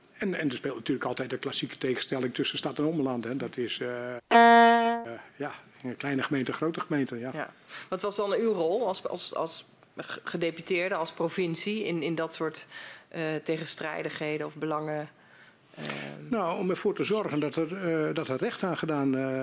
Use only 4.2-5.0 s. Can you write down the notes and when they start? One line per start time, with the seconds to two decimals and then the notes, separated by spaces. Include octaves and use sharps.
4.31 A#3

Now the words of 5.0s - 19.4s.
ja, een kleine gemeente, een grote gemeente. Ja. ja. Wat was dan uw rol als, als, als gedeputeerde, als provincie in, in dat soort uh, tegenstrijdigheden of belangen? Uh... Nou, om ervoor te zorgen dat er, uh, dat er recht aan gedaan